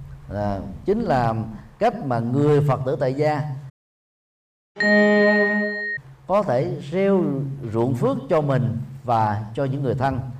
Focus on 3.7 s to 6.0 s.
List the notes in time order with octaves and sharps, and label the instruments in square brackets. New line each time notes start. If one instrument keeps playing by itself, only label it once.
[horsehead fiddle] G#3 [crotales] A#6